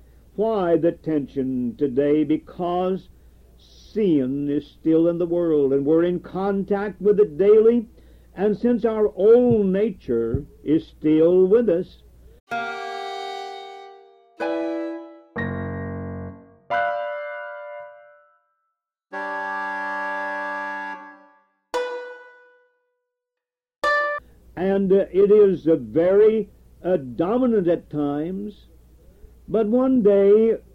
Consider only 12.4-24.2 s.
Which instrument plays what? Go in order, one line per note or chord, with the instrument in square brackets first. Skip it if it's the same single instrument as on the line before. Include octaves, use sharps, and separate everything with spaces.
[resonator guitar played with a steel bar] A#3 [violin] G4 F#5
[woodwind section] E4 [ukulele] B4 D5 G#5 [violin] E5
[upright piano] F#1 A#6
[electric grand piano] D5 F5 B5 E6 F#6 G6
[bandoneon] G3 D4 G4 C#5
[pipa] B4
D5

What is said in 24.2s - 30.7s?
and uh, it is uh, very uh, dominant at times, but one day